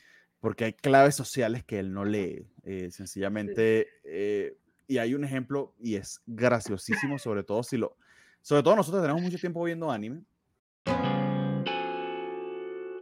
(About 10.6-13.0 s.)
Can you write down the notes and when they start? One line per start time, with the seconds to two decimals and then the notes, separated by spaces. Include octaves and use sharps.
10.87 F2 F3 B3 C#4
11.03 C#3 G3 G#4
11.66 F#4 A4 G#5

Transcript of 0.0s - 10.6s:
porque hay claves sociales que él no lee, eh, sencillamente, y hay un ejemplo, y es graciosísimo, sobre todo si lo, sobre todo nosotros tenemos mucho tiempo viendo anime,